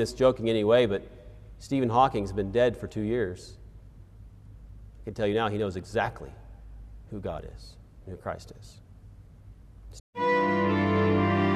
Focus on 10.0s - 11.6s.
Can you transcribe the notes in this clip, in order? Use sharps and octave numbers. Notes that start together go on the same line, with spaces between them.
G2 E3 G3 D4 F4 B4
A4
G4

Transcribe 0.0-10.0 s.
this joking in any way, but Stephen Hawking's been dead for two years. I can tell you now, he knows exactly who God is who Christ is. It's